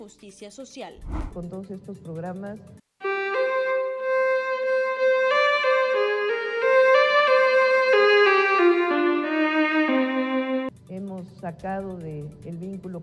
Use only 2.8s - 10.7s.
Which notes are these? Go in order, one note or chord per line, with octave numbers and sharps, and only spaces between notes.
G4
C5
C5
C5
C5
D5
C5
G#4
A#4
C5
D5
C5
G#4
G4
F4
D4
D#4
C4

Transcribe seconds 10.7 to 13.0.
hemos sacado del el vínculo